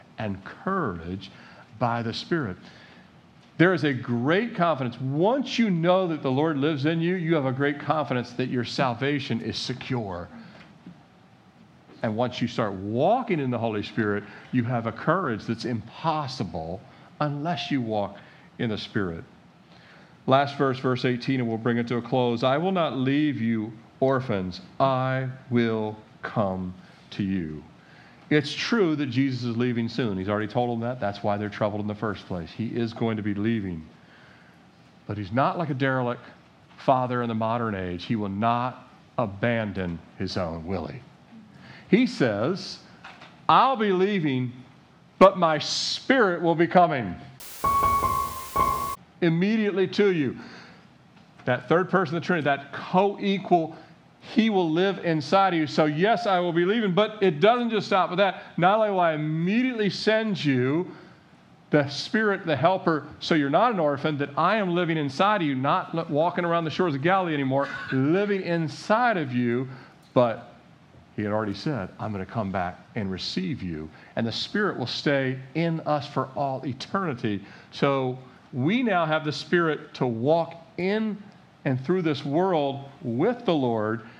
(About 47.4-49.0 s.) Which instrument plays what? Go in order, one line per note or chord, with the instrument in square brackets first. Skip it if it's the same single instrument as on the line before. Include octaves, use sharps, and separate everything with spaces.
[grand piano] C#6
C#6
C6
C#6
C6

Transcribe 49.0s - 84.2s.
immediately to you. That third person of the Trinity, that co equal he will live inside of you. So, yes, I will be leaving, but it doesn't just stop with that. Not only will I immediately send you the Spirit, the Helper, so you're not an orphan, that I am living inside of you, not walking around the shores of Galilee anymore, living inside of you, but he had already said, I'm going to come back and receive you. And the Spirit will stay in us for all eternity. So we now have the Spirit to walk in and through this world with the Lord